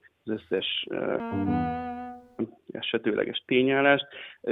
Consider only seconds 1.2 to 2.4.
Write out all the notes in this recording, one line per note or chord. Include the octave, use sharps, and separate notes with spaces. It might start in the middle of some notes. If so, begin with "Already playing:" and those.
Already playing: A#3
G2
E2 B3